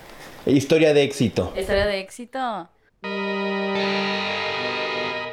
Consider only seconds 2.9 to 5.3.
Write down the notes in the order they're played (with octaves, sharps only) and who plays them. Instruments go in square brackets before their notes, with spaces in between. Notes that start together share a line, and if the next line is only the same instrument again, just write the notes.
[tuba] G3 [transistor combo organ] A#4 D#5 B5
[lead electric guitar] G4 A4
[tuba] B2